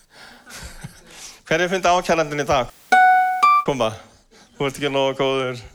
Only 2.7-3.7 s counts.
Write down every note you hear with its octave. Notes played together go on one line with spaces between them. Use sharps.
F#5
D6